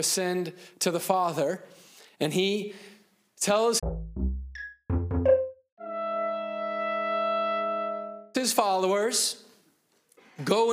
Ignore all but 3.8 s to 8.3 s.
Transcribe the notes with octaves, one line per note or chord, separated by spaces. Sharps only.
A1
C2
G#6
F2
F2
C5
G#3 D#4 E5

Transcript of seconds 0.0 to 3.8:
ascend to the Father. And he tells